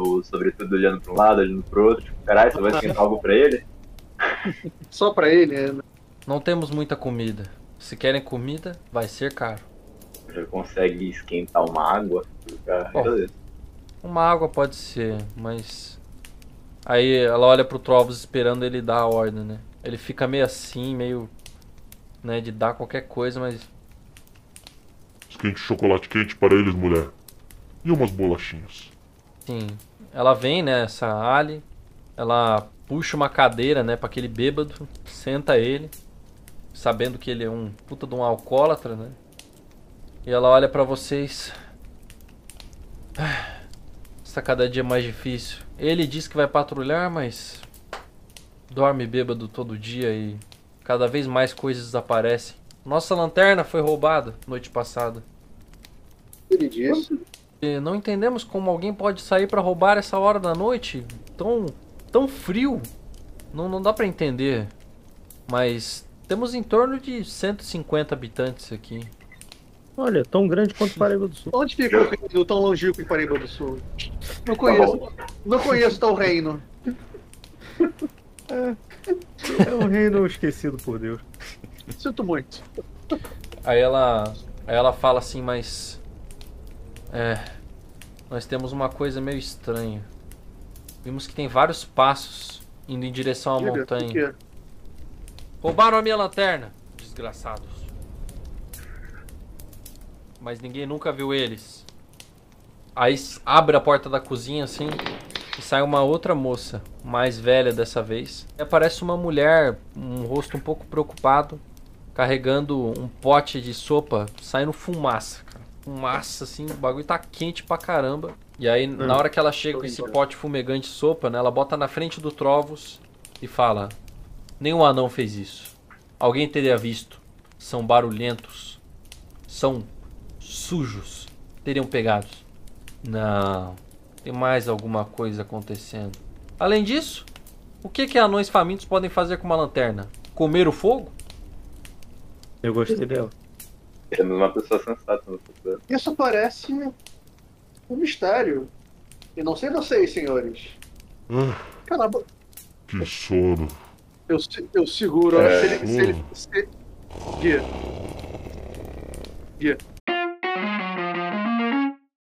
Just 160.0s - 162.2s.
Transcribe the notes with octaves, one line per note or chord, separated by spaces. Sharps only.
F4
F#4
F#3
G#3
F#3
F3
F3
G#3
A#3
A#3
C#4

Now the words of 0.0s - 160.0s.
o sobretudo olhando pra um lado, olhando pro outro, tipo, caralho, você vai esquentar algo pra ele? só pra ele, né? Não temos muita comida. Se querem comida, vai ser caro. Já consegue esquentar uma água? Bom. Uma água pode ser, mas. Aí ela olha pro Trovos esperando ele dar a ordem, né? Ele fica meio assim, meio. né, de dar qualquer coisa, mas. Esquente chocolate quente para eles, mulher. E umas bolachinhas. Sim. Ela vem, né, essa Ali. Ela puxa uma cadeira, né, pra aquele bêbado. Senta ele. Sabendo que ele é um puta de um alcoólatra, né? E ela olha pra vocês. Ah, Está cada dia mais difícil. Ele diz que vai patrulhar, mas. Dorme bêbado todo dia e. Cada vez mais coisas desaparecem. Nossa lanterna foi roubada noite passada. Ele disse. E não entendemos como alguém pode sair pra roubar essa hora da noite. Tão, tão frio. Não, não dá pra entender. Mas temos em torno de 150 habitantes aqui. Olha, tão grande quanto Paraíba do Sul. Onde fica o tão longínquo em Paraíba do Sul? Não conheço. Não conheço tal reino. É um reino esquecido por Deus. Sinto muito. Aí ela, aí ela fala assim, mas é, nós temos uma coisa meio estranha. Vimos que tem vários passos indo em direção à Diga, montanha. o quê? Roubaram a minha lanterna, desgraçados. Mas ninguém nunca viu eles. Aí abre a porta da cozinha assim e sai uma outra moça, mais velha dessa vez. E aparece uma mulher, um rosto um pouco preocupado, carregando um pote de sopa, saindo fumaça, cara. Fumaça assim, o bagulho tá quente pra caramba. E aí, na hora que ela chega com esse pote fumegante de sopa, né, ela bota na frente do Trovos e fala: Nenhum anão fez isso. Alguém teria visto. São barulhentos. São sujos. Teriam pegado. Não. Tem mais alguma coisa acontecendo. Além disso, o que que anões famintos podem fazer com uma lanterna? Comer o fogo? Eu gostei dela. Temos uma pessoa sensata no futuro. Isso parece um mistério. E não sei vocês, senhores. Caramba, que sono. eu, se- eu seguro. É. Se ele. Se ele se... Gui. Gui.